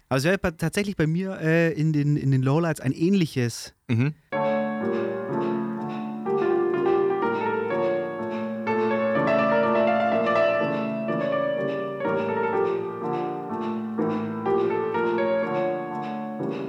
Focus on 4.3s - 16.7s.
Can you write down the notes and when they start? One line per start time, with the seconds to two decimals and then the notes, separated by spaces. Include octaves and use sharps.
4.32 D3 A3 C#5
4.81 A#2 G3 A#3
5.29 C#3 F3 A3
5.77 D3 A3
6.25 D3 G3 A#3 G4
6.42 F4
6.50 G4
6.74 C#3 G3 A#3 F4
6.86 G4
7.10 G4
7.22 A2 G3 A#3 A#4
7.41 A4
7.46 A#4
7.70 D3 F3 A#3 C#5
8.18 A#2 A3
8.66 A#2 A3 A4
8.91 C#5
9.15 C#3 E3 A3 D5
9.27 E5
9.39 D5
9.51 A#4
9.63 A#2 A3 D5
9.75 E5
9.87 F5
10.00 F5
10.12 A#2 F3 A#3 E5
10.26 D5
10.35 E5
10.60 C#3 E3 A3
11.08 C#3 E3 A#3 D5
11.21 C#5
11.32 D5
11.56 C#3 G3 A#3
12.00 C#5
12.05 A2 E3 G3 A#3 A#4
12.29 A4
12.37 A#4
12.43 A4
12.53 A#2 F3 A#3 G4
13.01 D3 F3 A#3
13.49 A#2 A3
13.98 A2 E3 A#3
14.46 A#2 F3 A#3 G4
14.70 A4
14.94 A#2 F3 A3 A#4
15.18 C#5
15.42 D3 F3 A#3 C#5
15.91 D3 A3
16.39 C#3 E3 G3 A#3